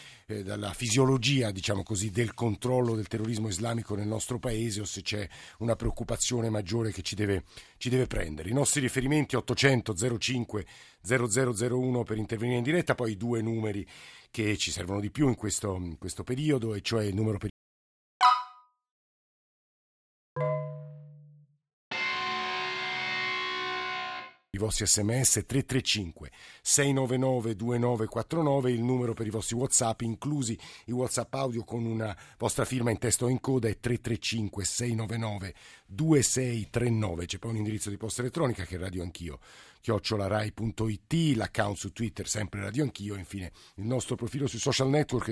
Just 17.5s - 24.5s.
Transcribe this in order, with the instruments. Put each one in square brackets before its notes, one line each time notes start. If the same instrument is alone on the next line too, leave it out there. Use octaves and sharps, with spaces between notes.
[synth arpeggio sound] F#5 B5 D#6
[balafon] D3 D#5
[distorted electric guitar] F#4 C5